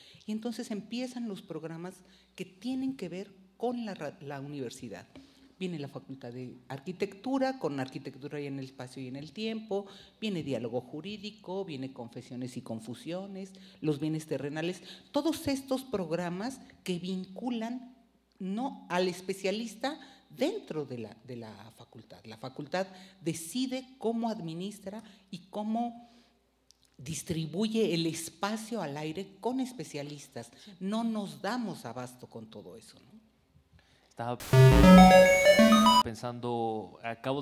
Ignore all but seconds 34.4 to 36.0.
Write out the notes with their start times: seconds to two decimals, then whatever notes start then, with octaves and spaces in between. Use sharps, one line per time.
34.53 C3
34.72 A#1
34.83 F#3
34.98 F#5
35.11 C#5
35.26 C#7
35.45 D5
35.59 A3
35.72 D#6
35.86 B5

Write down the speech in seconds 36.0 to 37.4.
pensando, acabo